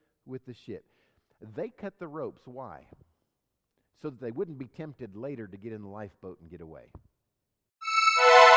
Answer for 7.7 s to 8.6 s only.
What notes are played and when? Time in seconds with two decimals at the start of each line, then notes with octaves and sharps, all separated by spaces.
7.81 E6 C#7
8.15 B4 E5 F#5 A5 C6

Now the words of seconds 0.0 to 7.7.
with the ship. They cut the ropes. Why? So that they wouldn't be tempted later to get in the lifeboat and get away.